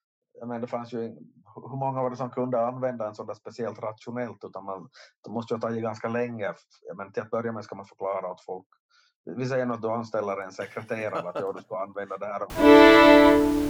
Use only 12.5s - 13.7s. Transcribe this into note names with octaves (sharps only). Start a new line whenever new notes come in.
D4 E4 A4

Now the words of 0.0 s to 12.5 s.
Jag menar, det fanns ju... Hur många var det som kunde använda en sån där speciellt rationellt? Utan man, det måste ju ta ganska länge. Men till att börja med ska man förklara åt folk. Vi säger att du anställer en sekreterare att ja, du ska använda det här.